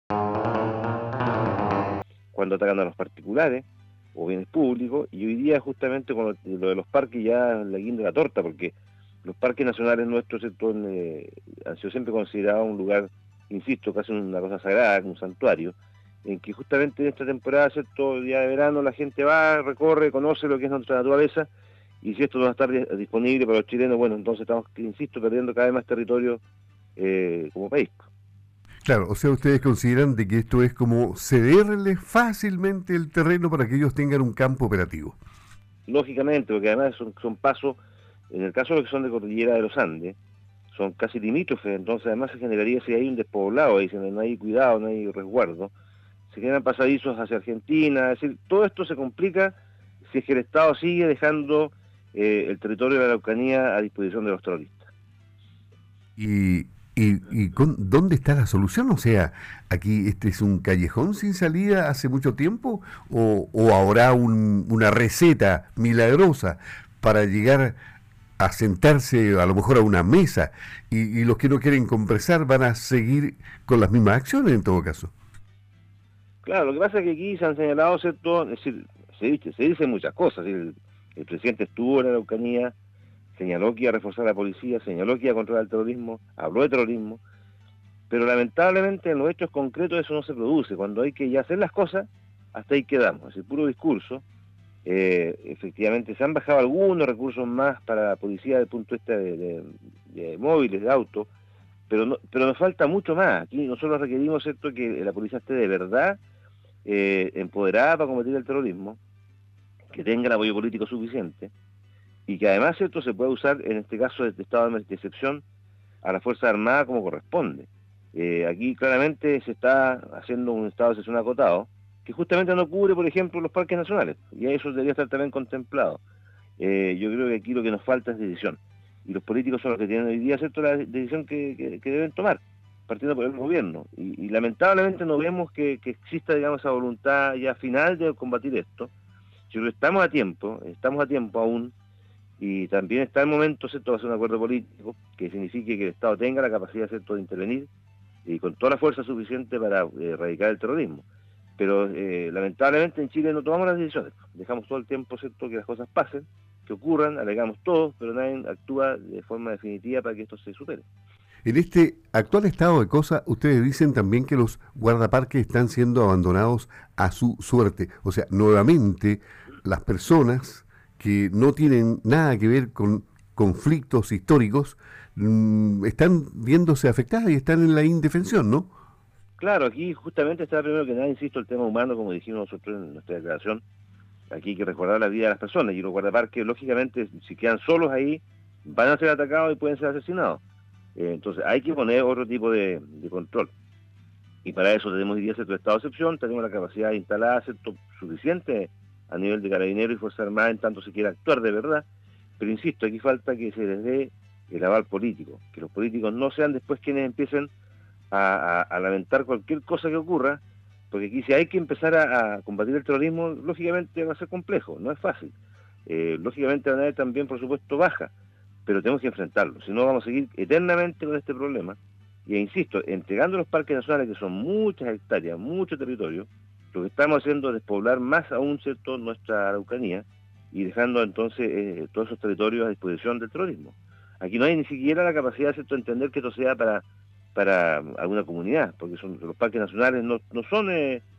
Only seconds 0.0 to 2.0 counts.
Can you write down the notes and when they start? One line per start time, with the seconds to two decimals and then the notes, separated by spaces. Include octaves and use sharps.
0.10 G#2
0.35 A2
0.45 A#2
0.55 A2
0.84 A#2
1.13 C3
1.20 B2
1.27 A#2
1.34 A2
1.46 G2
1.59 G#2
1.71 G2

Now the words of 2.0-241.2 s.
cuando atacan a los particulares o bienes públicos, y hoy día justamente con lo, de los parques ya la guinda la torta, porque los parques nacionales nuestros eh, han sido siempre considerados un lugar insisto, casi una cosa sagrada, un santuario, en que justamente en esta temporada, ¿cierto? día de verano, la gente va, recorre, conoce lo que es nuestra naturaleza, y si esto no va a estar disponible para los chilenos, bueno, entonces estamos, insisto, perdiendo cada vez más territorio eh, como país. Claro, o sea, ustedes consideran de que esto es como cederle fácilmente el terreno para que ellos tengan un campo operativo. Lógicamente, porque además son, son pasos, en el caso de que son de Cordillera de los Andes, son casi limítrofes, entonces además se generaría si hay un despoblado, ahí, si no hay cuidado, no hay resguardo, se generan pasadizos hacia Argentina, es decir, todo esto se complica si es que el Estado sigue dejando eh, el territorio de la Araucanía a disposición de los terroristas. Y ¿Y, con, dónde está la solución? O sea, aquí este es un callejón sin salida hace mucho tiempo o, o habrá una receta milagrosa para llegar a sentarse a lo mejor a una mesa y, los que no quieren compresar van a seguir con las mismas acciones en todo caso. Claro, lo que pasa es que aquí se han señalado, ¿cierto? Es decir, se, dice, se dicen muchas cosas. El, el presidente estuvo en la Araucanía, señaló que iba a reforzar la policía, señaló que iba a controlar el terrorismo, habló de terrorismo, pero lamentablemente en los hechos concretos eso no se produce. Cuando hay que ya hacer las cosas, hasta ahí quedamos. Es el puro discurso. Eh, efectivamente se han bajado algunos recursos más para la policía desde el punto de vista de, móviles, de autos, pero pero nos falta mucho más. Aquí nosotros requerimos cierto que la policía esté de verdad eh, empoderada para combatir el terrorismo, que tenga el apoyo político suficiente, y que además esto se puede usar en este caso de estado de excepción a la Fuerza Armada como corresponde. Eh, aquí claramente se está haciendo un estado de excepción acotado, que justamente no cubre, por ejemplo, los parques nacionales, y eso debería estar también contemplado. Eh, yo creo que aquí lo que nos falta es decisión, y los políticos son los que tienen hoy día ¿cierto? la decisión que, deben tomar, partiendo por el gobierno, y, lamentablemente no vemos que, exista, digamos, esa voluntad ya final de combatir esto. Yo creo estamos a tiempo, estamos a tiempo aún, y también está el momento, de hacer un acuerdo político que signifique que el Estado tenga la capacidad, ¿cierto?, de intervenir y con toda la fuerza suficiente para eh, erradicar el terrorismo. Pero eh, lamentablemente en Chile no tomamos las decisiones. Dejamos todo el tiempo, ¿cierto?, que las cosas pasen, que ocurran, alegamos todo, pero nadie actúa de forma definitiva para que esto se supere. En este actual estado de cosas, ustedes dicen también que los guardaparques están siendo abandonados a su suerte. O sea, nuevamente las personas que no tienen nada que ver con conflictos históricos, mm, están viéndose afectadas y están en la indefensión, ¿no? Claro, aquí justamente está primero que nada, insisto, el tema humano, como dijimos nosotros en nuestra declaración, aquí hay que recordar la vida de las personas y los guardaparques, lógicamente, si quedan solos ahí, van a ser atacados y pueden ser asesinados. Eh, entonces hay que poner otro tipo de, control. Y para eso tenemos hoy día cierto estado de excepción, tenemos la capacidad instalada cierto, suficiente a nivel de carabinero y Fuerza Armada en tanto se quiera actuar de verdad, pero insisto, aquí falta que se les dé el aval político, que los políticos no sean después quienes empiecen a, lamentar cualquier cosa que ocurra, porque aquí si hay que empezar a, combatir el terrorismo, lógicamente va a ser complejo, no es fácil. Eh, lógicamente van a haber también, por supuesto, baja, pero tenemos que enfrentarlo, si no vamos a seguir eternamente con este problema. Y e insisto, entregando los parques nacionales, que son muchas hectáreas, mucho territorio, lo que estamos haciendo es despoblar más aún cierto nuestra Araucanía y dejando entonces eh, todos esos territorios a disposición del terrorismo. Aquí no hay ni siquiera la capacidad ¿cierto? de entender que esto sea para, para alguna comunidad, porque son, los parques nacionales no, no son eh,